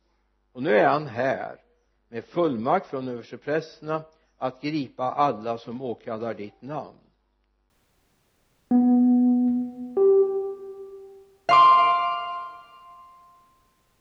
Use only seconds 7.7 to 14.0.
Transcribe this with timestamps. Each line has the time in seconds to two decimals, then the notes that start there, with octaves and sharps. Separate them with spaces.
8.71 B3
9.97 G4
11.49 F5 C6 D6